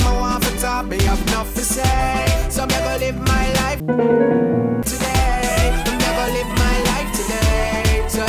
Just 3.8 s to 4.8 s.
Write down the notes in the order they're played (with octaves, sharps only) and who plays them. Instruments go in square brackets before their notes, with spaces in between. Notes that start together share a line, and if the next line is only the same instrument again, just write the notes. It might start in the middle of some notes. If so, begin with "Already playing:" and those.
Already playing: [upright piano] D#3
B3 B4
A#3 A#4
G#3 B3 B4
C#4 C#5
F3 B3 B4
A#2